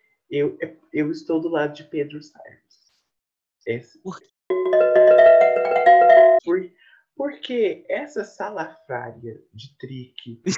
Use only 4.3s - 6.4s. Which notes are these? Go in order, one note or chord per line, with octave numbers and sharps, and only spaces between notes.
F#4
F#4
D#5
B4
F#4 D#5
B4 D#5
E5
B4
B4 F#5
B4
G5
B4 F#5
F#4 F5
B4
E5
F#4